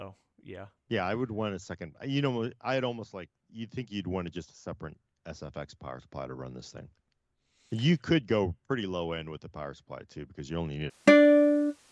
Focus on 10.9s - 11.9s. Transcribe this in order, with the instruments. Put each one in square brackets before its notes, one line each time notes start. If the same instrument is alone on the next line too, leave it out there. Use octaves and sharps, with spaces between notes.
[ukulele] D4 D5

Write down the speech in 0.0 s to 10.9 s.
So yeah, Yeah, I would want a second. You know, I'd almost like you'd think you'd want to just a separate SFX power supply to run this thing. You could go pretty low end with the power supply too, because you only need